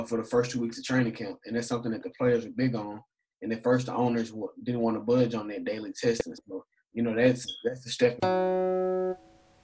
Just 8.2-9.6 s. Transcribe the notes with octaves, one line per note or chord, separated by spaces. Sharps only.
F#3